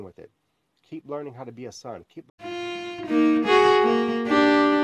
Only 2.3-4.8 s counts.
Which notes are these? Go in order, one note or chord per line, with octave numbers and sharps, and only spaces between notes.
F4
A#3 D#4
F#4 G#4
A#3
D4 G4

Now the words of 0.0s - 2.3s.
with it. Keep learning how to be a son. Keep